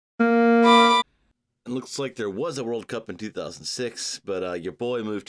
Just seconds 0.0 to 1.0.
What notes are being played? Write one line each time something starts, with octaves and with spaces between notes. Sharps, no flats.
A#3
B5 D6